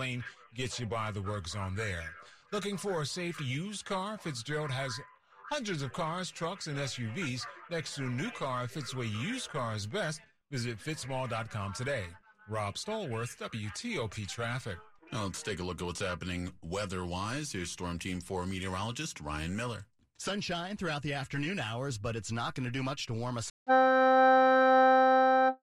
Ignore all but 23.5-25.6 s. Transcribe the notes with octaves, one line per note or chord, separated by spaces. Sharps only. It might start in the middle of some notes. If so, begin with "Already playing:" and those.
C4 G5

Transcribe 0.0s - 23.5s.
lane gets you by the work zone there. Looking for a safe used car? Fitzgerald has hundreds of cars, trucks, and SUVs. Next to a new car fits where used car is best. Visit fitzmall.com today. Rob Stallworth, WTOP Traffic. Now let's take a look at what's happening weather-wise. Here's Storm Team 4 meteorologist Ryan Miller. Sunshine throughout the afternoon hours, but it's not going to do much to warm us